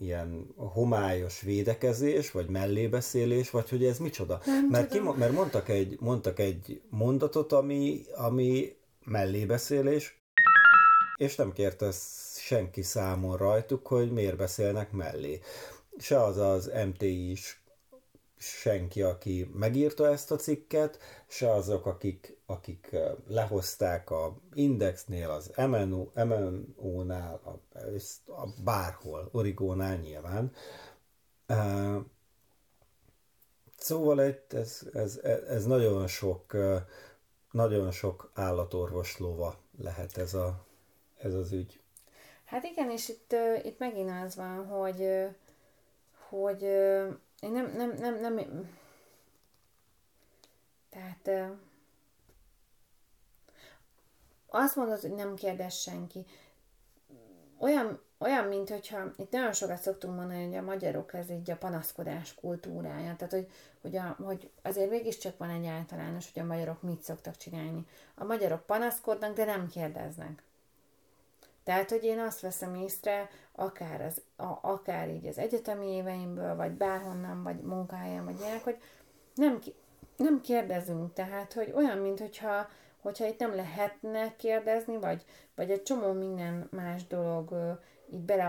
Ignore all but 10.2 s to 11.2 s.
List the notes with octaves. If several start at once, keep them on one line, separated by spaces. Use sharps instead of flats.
A#6
E6
G#6
F6
E6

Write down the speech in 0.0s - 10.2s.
ilyen homályos védekezés, vagy mellébeszélés, vagy hogy ez micsoda. Nem mert, ki, mert mondtak, egy, mondtak egy mondatot, ami, ami mellébeszélés,